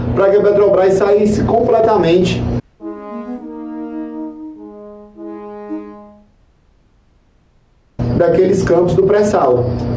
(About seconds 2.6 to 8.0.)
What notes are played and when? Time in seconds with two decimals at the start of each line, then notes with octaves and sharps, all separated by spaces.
2.80 G#3 E4
2.95 C#4
3.10 A#3
3.24 B3
3.38 A#3 D#4
4.56 G#3
5.15 G#3 E4
5.69 D#4